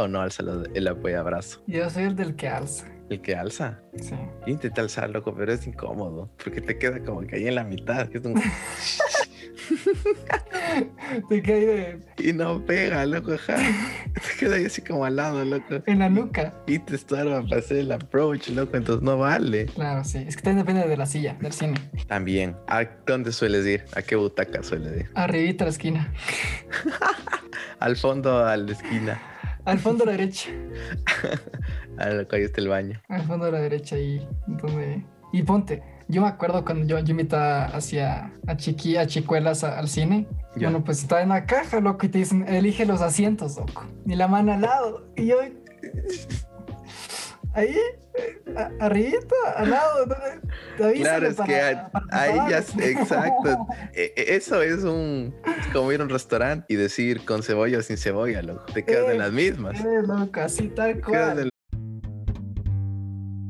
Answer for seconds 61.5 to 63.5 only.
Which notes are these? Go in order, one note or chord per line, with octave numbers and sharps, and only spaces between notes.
A2
G#2
G#2
G2
G#2
G2